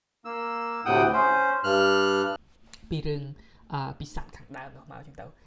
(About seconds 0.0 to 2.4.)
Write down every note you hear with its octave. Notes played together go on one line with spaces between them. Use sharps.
A#3 E6
D2 A2 C3 F#5 G5 D#6
C#4 C5
G2 F6 F#6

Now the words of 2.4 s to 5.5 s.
ពីរឿងអាពីសត្វខាងដើមនោះមកអញ្ចឹងទៅ